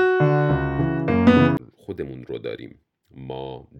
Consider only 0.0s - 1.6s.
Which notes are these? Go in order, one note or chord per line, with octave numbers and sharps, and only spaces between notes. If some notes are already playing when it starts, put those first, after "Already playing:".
Already playing: F#4
D3
C#2
C#3 E3
F#2 A#3
B3
C#3 E3